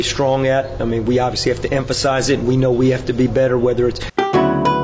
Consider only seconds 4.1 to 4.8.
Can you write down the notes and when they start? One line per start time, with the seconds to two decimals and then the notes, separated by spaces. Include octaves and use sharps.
4.19 G4
4.33 D2 C#3 F#3 B3 E4 F#4
4.65 B4